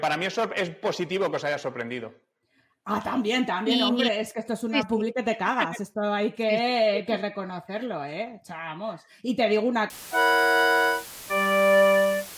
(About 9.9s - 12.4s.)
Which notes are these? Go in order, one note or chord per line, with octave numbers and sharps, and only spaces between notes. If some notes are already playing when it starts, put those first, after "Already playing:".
E4 A#4 C#5 F#5 B5
G3 D5